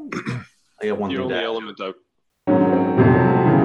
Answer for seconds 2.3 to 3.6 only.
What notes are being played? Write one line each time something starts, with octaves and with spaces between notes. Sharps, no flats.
G#2 D#3 F#3 C#4
C4
F2 C3 F3 G3
F#3
G3
C#3 E3